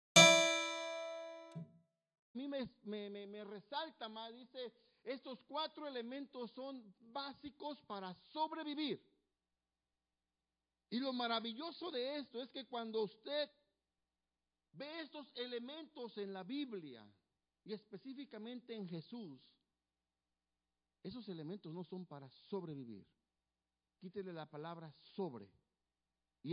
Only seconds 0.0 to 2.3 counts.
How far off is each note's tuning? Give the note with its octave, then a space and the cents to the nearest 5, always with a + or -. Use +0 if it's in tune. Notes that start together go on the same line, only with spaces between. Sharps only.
E4 +0 D5 +0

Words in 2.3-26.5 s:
mí me, me, resalta más, dice, estos cuatro elementos son básicos para sobrevivir. Y lo maravilloso de esto es que cuando usted ve estos elementos en la Biblia y específicamente en Jesús, esos elementos no son para sobrevivir. Quítele la palabra sobre. Y